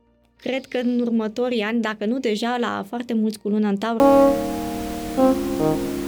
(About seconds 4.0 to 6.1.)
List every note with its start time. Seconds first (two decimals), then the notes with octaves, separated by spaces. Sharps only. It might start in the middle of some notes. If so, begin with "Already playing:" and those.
Already playing: G3 A#3 C#4 D#4 A#4 F5
5.17 G#3 C4 C#4 F4
5.59 D#3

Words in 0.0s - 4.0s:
cred că în următorii ani, dacă nu deja, la foarte mulți cu luna în taur,